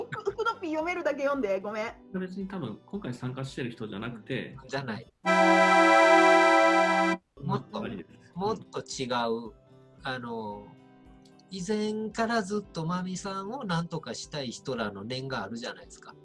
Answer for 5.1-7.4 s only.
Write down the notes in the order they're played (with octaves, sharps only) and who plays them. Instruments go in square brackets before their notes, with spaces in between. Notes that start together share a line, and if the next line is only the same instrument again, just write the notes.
[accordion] F#3 E4 E5 G5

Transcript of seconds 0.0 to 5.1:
読めるだけ読んでごめん。別に多分今回参加してる人じゃなくて、じゃない。